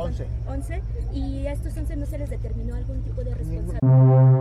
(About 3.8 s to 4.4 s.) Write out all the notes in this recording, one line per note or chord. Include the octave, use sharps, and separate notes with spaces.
C3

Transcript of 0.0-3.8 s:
11. 11. ¿Y a estos 11 no se les determinó algún tipo de responsabilidad?